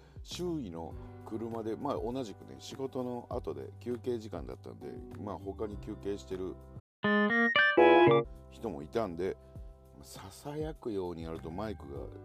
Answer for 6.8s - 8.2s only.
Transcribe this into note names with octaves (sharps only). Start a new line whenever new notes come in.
G#3 A6
A#3 A#6
D5 G6 A6
E2 E4 F4 G#5
A#2 C#3 D6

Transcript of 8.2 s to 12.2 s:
人もいたんでささやくようにやるとマイクが